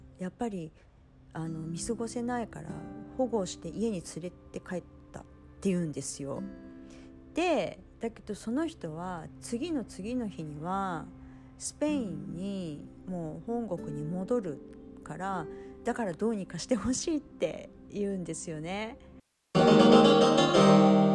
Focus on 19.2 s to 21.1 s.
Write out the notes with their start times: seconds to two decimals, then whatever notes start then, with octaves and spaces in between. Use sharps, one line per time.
19.55 D#2 D#3 F#3
19.68 G#3
19.79 F#3 A#3
19.92 G#3 C4
20.05 A#3 C#4
20.21 C4 D#4
20.38 C#4 F4
20.54 C2 C3 D#3 C4 D#4